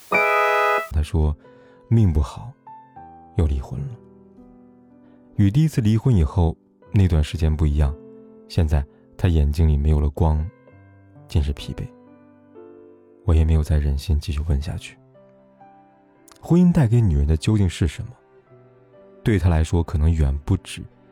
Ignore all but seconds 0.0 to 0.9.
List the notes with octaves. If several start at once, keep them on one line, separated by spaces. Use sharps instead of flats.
G#4 B4 D#5 E5 D#6 C#7 D7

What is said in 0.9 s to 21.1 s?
他说，命不好，又离婚了。与第一次离婚以后那段时间不一样，现在他眼睛里没有了光，尽是疲惫。我也没有再忍心继续问下去。婚姻带给女人的究竟是什么？对他来说，可能远不止